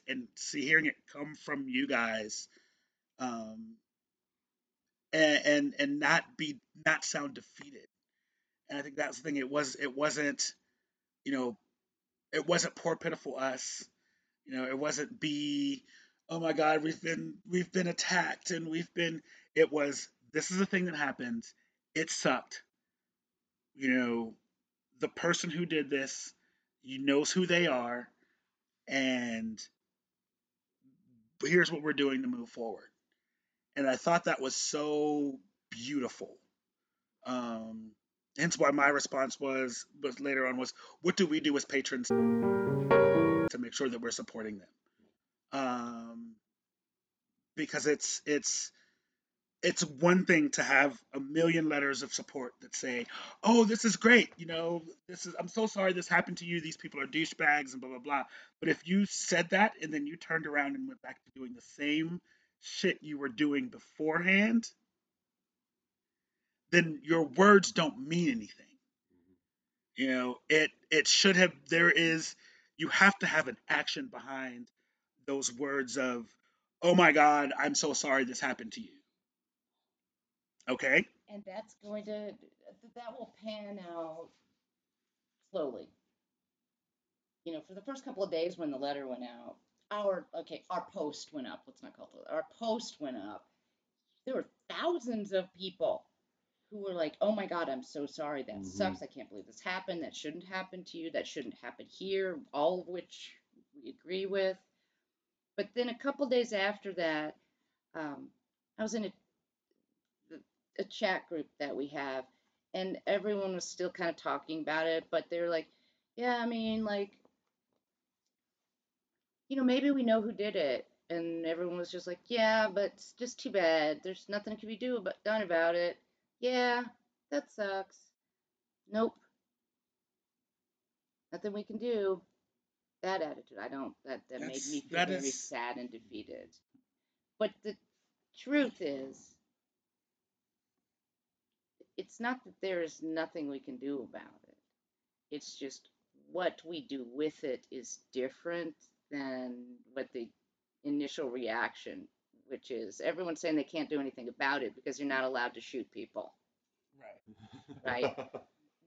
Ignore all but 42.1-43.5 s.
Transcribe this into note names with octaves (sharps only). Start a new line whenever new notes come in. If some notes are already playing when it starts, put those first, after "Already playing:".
Already playing: A#2 G4 A#4
A#3
G3
C#3
G3 A#4 C#5
E3